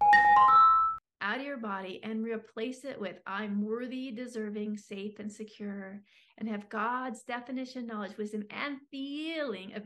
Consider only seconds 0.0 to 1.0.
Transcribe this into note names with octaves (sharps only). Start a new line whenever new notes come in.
G#5
A#6
G#5
C6
E6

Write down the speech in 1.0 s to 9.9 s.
out of your body and replace it with I'm worthy, deserving, safe, and secure, and have God's definition, knowledge, wisdom, and feeling of